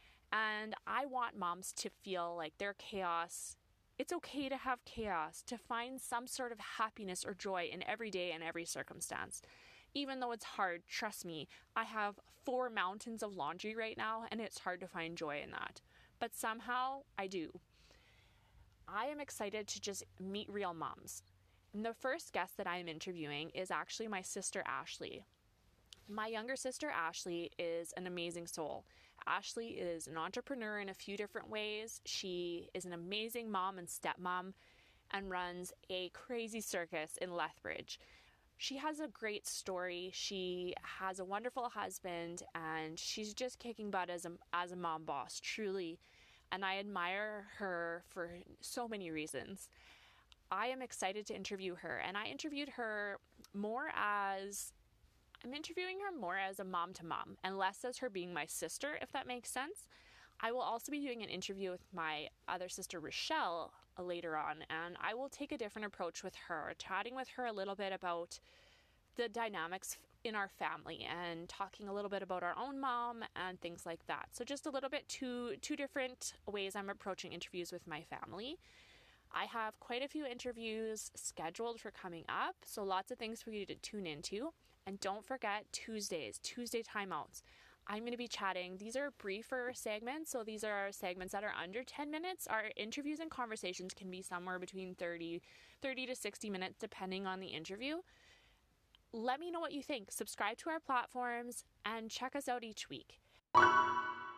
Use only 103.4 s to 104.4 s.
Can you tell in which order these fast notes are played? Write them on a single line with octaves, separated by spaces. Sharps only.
B5 C#6 E6 F#6